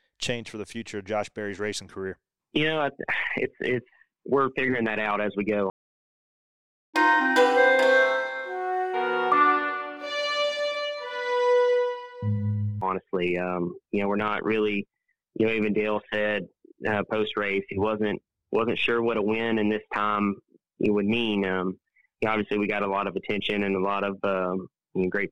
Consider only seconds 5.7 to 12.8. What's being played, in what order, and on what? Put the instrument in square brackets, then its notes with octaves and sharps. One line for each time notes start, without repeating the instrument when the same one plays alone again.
[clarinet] D#4 [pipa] F4
[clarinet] C4
[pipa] D3 G4 B4
[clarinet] C5
[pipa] C3 A3
[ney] F#4
[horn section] F3 B3 A#4
[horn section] D4 [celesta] D6
[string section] D5
B4
[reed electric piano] G#2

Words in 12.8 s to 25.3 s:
Honestly, um, you know, we're not really. You know, even Dale said uh, post race he wasn't wasn't sure what a win in this time it would mean. Um, obviously, we got a lot of attention and a lot of um, you know, great